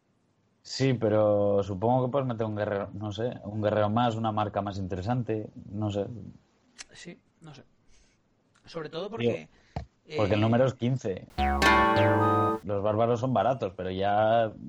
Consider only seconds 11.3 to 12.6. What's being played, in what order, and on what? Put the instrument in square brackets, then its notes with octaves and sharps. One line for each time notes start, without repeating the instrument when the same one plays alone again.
[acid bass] C#2 [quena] F#5
[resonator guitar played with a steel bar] A2 G3 [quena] C#6
[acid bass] G#2 [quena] D5
[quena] D#6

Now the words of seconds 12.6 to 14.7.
Los bárbaros son baratos, pero ya